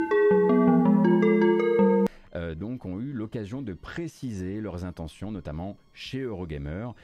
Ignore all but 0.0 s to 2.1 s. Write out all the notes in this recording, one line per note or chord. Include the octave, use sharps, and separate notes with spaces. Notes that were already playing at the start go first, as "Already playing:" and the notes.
Already playing: E4
G#4
F#3
B3
F3
G#3
F4
A4
F4
A#4
G3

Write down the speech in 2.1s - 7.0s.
euh, donc ont eu l'occasion de préciser leurs intentions, notamment chez Eurogamer